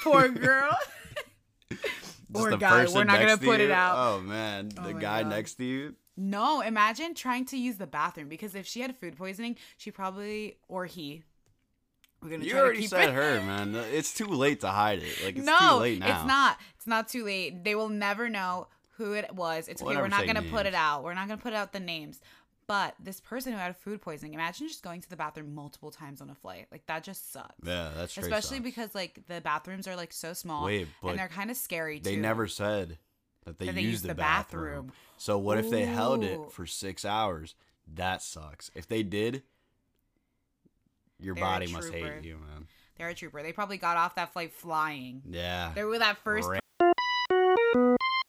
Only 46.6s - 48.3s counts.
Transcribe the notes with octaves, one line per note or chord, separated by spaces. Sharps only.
F4
B5
F#4
A#4
B3
C6